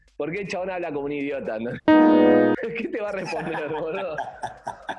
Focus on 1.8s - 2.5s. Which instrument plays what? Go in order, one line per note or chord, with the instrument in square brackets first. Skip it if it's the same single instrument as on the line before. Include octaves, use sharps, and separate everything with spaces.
[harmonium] A#2 G#3 B3 [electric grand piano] D#4